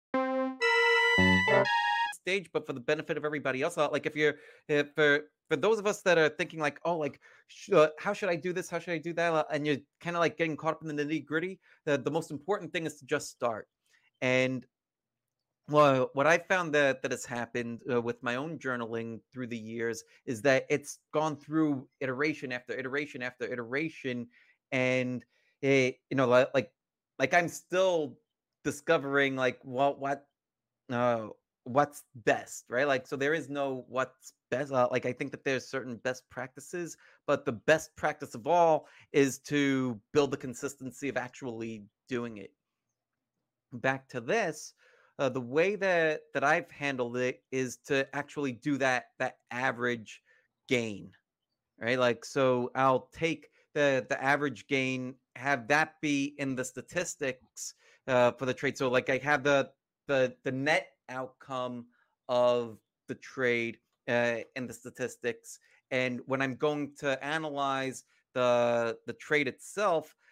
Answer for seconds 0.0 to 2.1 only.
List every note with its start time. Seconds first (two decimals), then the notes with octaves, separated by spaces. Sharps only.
0.14 C4
0.62 A#4 B5 E6
1.18 F#2 A5
1.48 C3 G3 G#3 A4
1.65 G#5 A#5